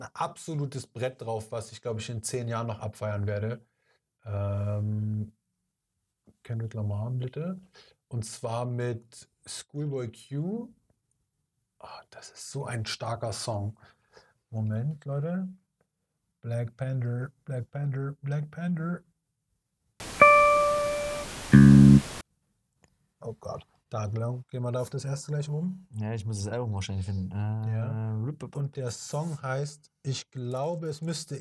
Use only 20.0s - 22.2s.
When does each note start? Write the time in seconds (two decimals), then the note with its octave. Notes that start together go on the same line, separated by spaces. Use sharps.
20.22 D5
21.53 C#2